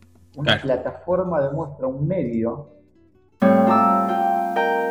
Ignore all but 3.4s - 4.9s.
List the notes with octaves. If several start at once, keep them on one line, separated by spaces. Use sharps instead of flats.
A2 G3 A3 C4 C#5
F4 A5 A#5 D6 E6
F4 G5
A#4 D#5 G5 A#5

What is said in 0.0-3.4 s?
una plataforma de muestra, un medio,